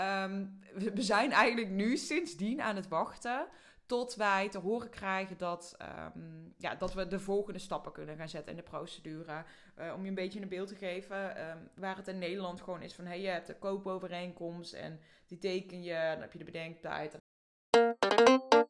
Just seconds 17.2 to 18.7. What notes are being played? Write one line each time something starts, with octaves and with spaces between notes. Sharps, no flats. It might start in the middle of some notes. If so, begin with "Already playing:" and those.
A#3
G3
G#3
A#3
C4
A#3 D4